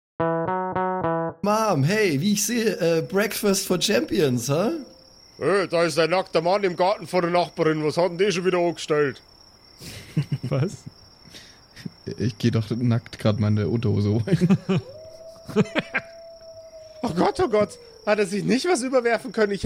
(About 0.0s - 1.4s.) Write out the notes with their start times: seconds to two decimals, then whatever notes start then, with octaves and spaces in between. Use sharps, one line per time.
0.20 E3
0.48 F#3
0.76 F#3
1.04 E3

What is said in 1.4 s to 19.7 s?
Mom. Hey, wie ich sehe, äh, Breakfast for Champions, hä? Hey, da ist ein nackter Mann im Garten vor der Nachbarin. Was hat denn der schon wieder angestellt? Was? Ich gehe doch nackt gerade meine Unterhose holen. oh Gott, oh Gott. Hat er sich nicht was überwerfen können? Ich